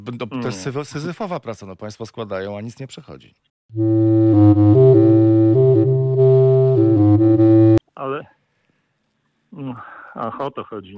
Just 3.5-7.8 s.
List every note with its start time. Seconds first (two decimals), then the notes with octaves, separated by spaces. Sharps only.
3.72 A2
4.34 G#2
4.54 G#2
4.74 C3
4.94 A2
5.54 C3
5.75 A2
5.85 C3
6.16 C3
6.76 A2
6.97 G#2
7.17 A2
7.37 A2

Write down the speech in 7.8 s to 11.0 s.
Ale. Ach, o to chodzi.